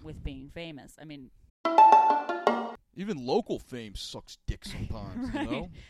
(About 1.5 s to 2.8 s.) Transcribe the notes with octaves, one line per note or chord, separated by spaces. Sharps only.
E4
A5
A5
D4
F4
A#3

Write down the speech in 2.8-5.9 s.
Even local fame sucks dick sometimes, right, you know?